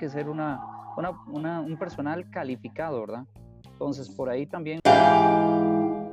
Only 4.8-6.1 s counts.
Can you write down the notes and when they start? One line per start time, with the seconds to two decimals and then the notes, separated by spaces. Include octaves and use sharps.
4.85 G#2 E3 G4 F5 G5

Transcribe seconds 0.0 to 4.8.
que ser una, un personal calificado, ¿verdad? Entonces, por ahí también